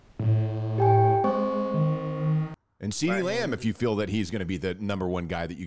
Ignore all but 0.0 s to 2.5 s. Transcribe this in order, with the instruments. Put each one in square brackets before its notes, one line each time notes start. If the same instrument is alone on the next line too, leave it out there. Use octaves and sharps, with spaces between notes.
[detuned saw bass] A2
[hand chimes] G4 G5 G#5
[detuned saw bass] G#3 [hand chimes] C4 C5 C#6
[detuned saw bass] D#3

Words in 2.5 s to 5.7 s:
And CeeDee Right. Lamb, if you feel that he's going to be the number one guy that you